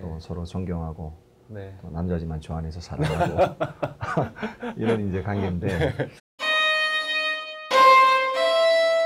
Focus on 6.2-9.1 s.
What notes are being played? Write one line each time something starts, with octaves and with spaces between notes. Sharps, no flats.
D#5
C5
E5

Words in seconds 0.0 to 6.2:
또 서로 존경하고, 네. 또 남자지만 저 안에서 사랑하고, 이런 이제 관계인데,